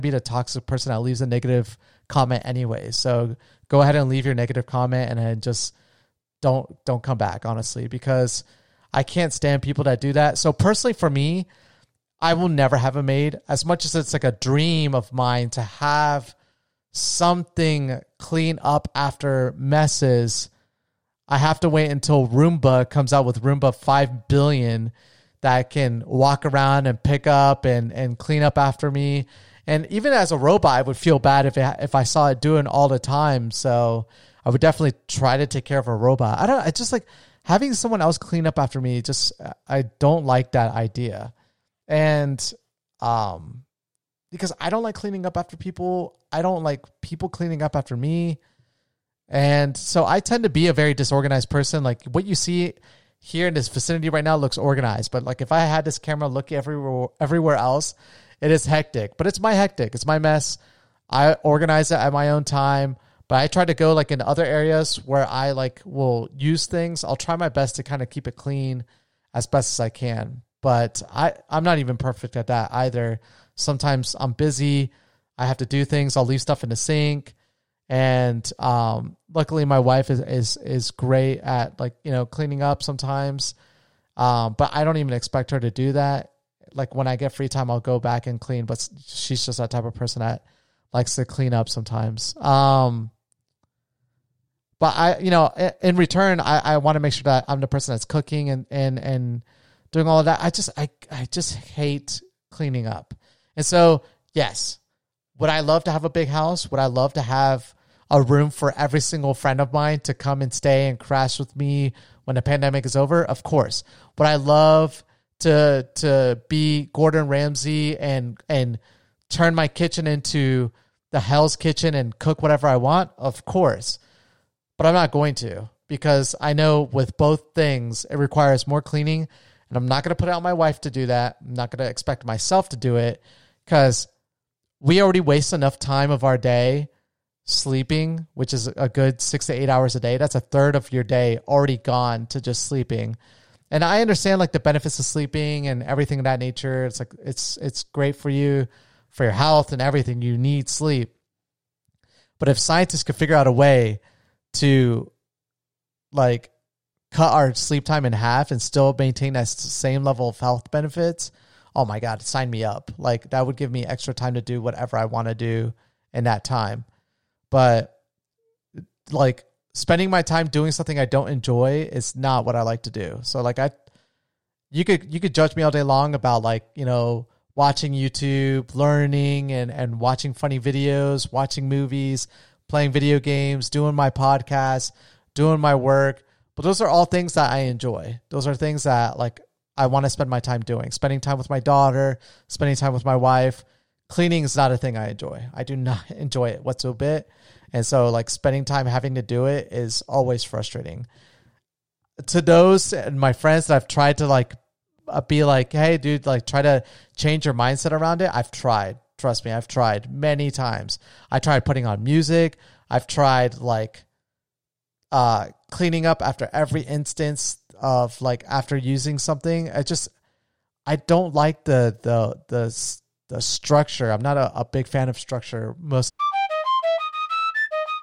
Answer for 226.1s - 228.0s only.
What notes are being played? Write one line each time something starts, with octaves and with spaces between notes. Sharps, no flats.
D6
G5
D#5
C6
E5
D#6
D#6
E6
A6
D#5
D#6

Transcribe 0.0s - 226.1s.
be the toxic person that leaves a negative comment anyway. So go ahead and leave your negative comment and then just don't don't come back honestly because I can't stand people that do that. So personally for me, I will never have a maid as much as it's like a dream of mine to have something clean up after messes. I have to wait until Roomba comes out with Roomba 5 billion that can walk around and pick up and, and clean up after me. And even as a robot, I would feel bad if it, if I saw it doing all the time. So I would definitely try to take care of a robot. I don't. I just like having someone else clean up after me. Just I don't like that idea, and um, because I don't like cleaning up after people. I don't like people cleaning up after me. And so I tend to be a very disorganized person. Like what you see here in this vicinity right now looks organized, but like if I had this camera look everywhere everywhere else, it is hectic. But it's my hectic. It's my mess. I organize it at my own time. But I try to go like in other areas where I like will use things. I'll try my best to kind of keep it clean as best as I can. But I I'm not even perfect at that either. Sometimes I'm busy. I have to do things. I'll leave stuff in the sink. And um, luckily, my wife is, is is great at like you know cleaning up sometimes. Um, but I don't even expect her to do that. Like when I get free time, I'll go back and clean. But she's just that type of person that likes to clean up sometimes. Um, but I, you know, in return, I, I want to make sure that I'm the person that's cooking and and and doing all of that. I just I I just hate cleaning up. And so, yes, would I love to have a big house? Would I love to have a room for every single friend of mine to come and stay and crash with me when the pandemic is over? Of course. Would I love to to be Gordon Ramsay and and turn my kitchen into the Hell's Kitchen and cook whatever I want? Of course. But I'm not going to because I know with both things, it requires more cleaning. And I'm not going to put out my wife to do that. I'm not going to expect myself to do it because we already waste enough time of our day sleeping, which is a good six to eight hours a day. That's a third of your day already gone to just sleeping. And I understand like the benefits of sleeping and everything of that nature. It's like it's it's great for you, for your health and everything. You need sleep. But if scientists could figure out a way to like cut our sleep time in half and still maintain that same level of health benefits, oh my god, sign me up. Like that would give me extra time to do whatever I want to do in that time. But like spending my time doing something I don't enjoy is not what I like to do. So like I you could you could judge me all day long about like, you know, watching YouTube, learning and and watching funny videos, watching movies, playing video games, doing my podcast, doing my work. But those are all things that I enjoy. Those are things that like I want to spend my time doing. Spending time with my daughter, spending time with my wife. Cleaning is not a thing I enjoy. I do not enjoy it whatsoever. And so like spending time having to do it is always frustrating. To those and my friends that I've tried to like uh, be like, hey, dude, like try to change your mindset around it. I've tried. Trust me, I've tried many times. I tried putting on music. I've tried like uh, cleaning up after every instance of like after using something. I just I don't like the the the the structure. I'm not a, a big fan of structure most